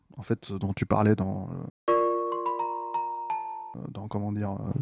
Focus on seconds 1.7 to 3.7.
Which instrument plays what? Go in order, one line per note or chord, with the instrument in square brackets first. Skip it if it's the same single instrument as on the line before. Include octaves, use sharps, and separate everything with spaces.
[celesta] F4 A#4 D5 C#6
C6
B5
A#5
A#5
A5